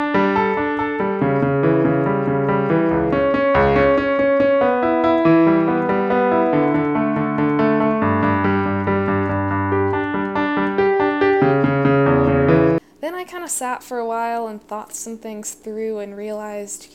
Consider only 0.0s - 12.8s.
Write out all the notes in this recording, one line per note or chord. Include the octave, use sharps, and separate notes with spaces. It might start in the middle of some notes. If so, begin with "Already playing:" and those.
Already playing: D4
G3
A4
D4
A4
G3
C#3
C#3
E3
C#3
G3
C#3
G3
E3
C#2
C#4
C#4
C#2
C#4
C#4
C#4
C#4
B3
E4
E4
E3
G3
B3
G3
B3
E4
D3
D3
A3
D3
D3
A3
A3
G2
G2
G3
G2
G3
G2
G2
G2
G4
D4
G3
D4
G3
G4
D4
G4
C#3
C#3
C#3
E2
C#3
E3